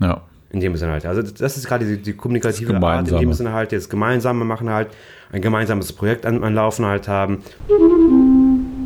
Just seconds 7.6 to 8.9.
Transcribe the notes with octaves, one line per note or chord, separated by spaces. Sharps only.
G#4
E4
F4
E4
C4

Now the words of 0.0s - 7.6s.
Ja. In dem Sinne halt. Also das ist gerade die, die kommunikative Art, in dem Sinne halt, das Gemeinsame machen halt, ein gemeinsames Projekt an, an Laufen halt haben.